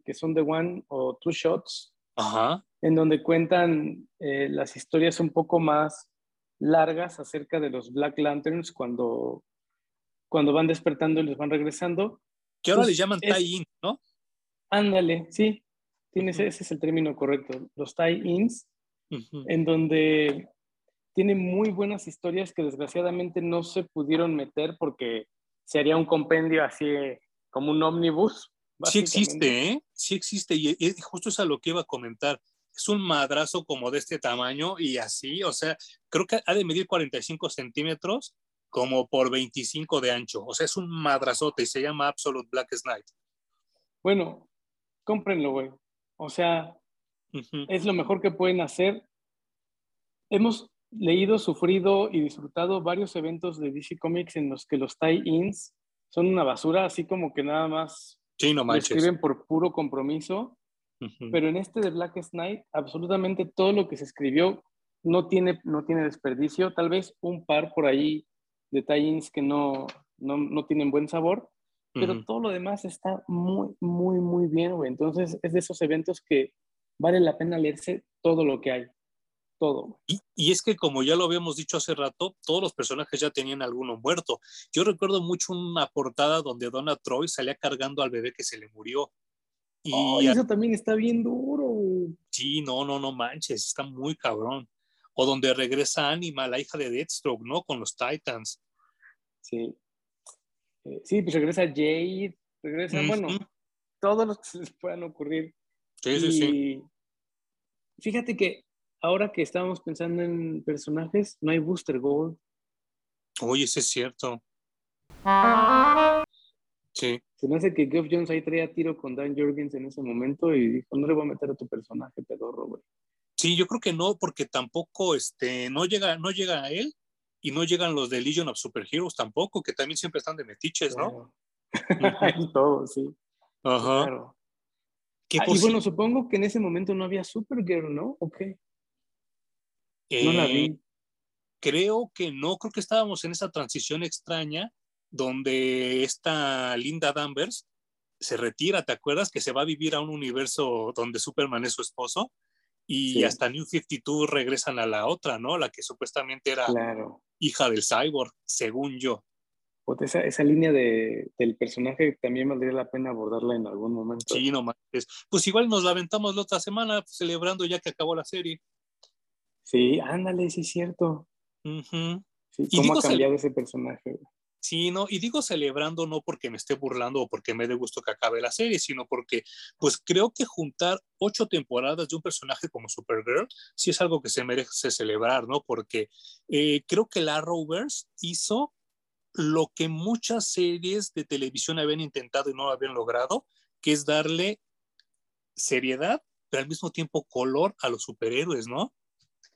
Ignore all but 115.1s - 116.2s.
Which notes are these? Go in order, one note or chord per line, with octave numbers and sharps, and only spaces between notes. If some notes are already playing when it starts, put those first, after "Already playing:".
G3
A#3
A3
C4
D4
D#4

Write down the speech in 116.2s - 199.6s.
Sí. Se me hace que Geoff Jones ahí traía tiro con Dan Jorgens en ese momento y dijo, no le voy a meter a tu personaje, pedorro, güey. Sí, yo creo que no, porque tampoco, este, no llega, no llega a él y no llegan los de Legion of Superheroes tampoco, que también siempre están de metiches, ¿no? Todo, sí. Ajá. Claro. Ah, y bueno, supongo que en ese momento no había Supergirl, ¿no? ¿O qué? No la vi. Eh, creo que no, creo que estábamos en esa transición extraña donde esta Linda Danvers se retira, ¿te acuerdas? Que se va a vivir a un universo donde Superman es su esposo y hasta New 52 regresan a la otra, ¿no? La que supuestamente era hija del cyborg, según yo. Esa, esa línea de, del personaje también valdría la pena abordarla en algún momento. Sí, no más. Pues igual nos la aventamos la otra semana, celebrando ya que acabó la serie. Sí, ándale, sí es cierto. ¿Cómo ha cambiado ese personaje? Sí, no, y digo celebrando no porque me esté burlando o porque me dé gusto que acabe la serie, sino porque pues creo que juntar ocho temporadas de un personaje como Supergirl sí es algo que se merece celebrar, ¿no? Porque eh, creo que la Rovers hizo lo que muchas series de televisión habían intentado y no habían logrado, que es darle seriedad, pero al mismo tiempo color a los superhéroes, ¿no?